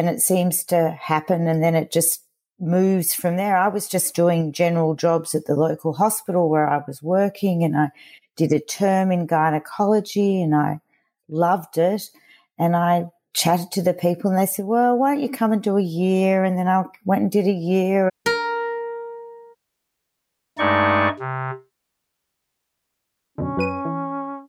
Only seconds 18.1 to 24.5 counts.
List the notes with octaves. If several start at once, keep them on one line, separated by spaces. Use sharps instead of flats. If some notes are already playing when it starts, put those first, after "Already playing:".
A#4
G2 G#3 A3 D#4 D5 C#6
C3
F#2 B2 D3 C#4
F#2 B4 D#7
E3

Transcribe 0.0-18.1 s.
then it seems to happen and then it just moves from there. I was just doing general jobs at the local hospital where I was working and I did a term in gynecology and I loved it. And I chatted to the people and they said, well, why don't you come and do a year? And then I went and did a year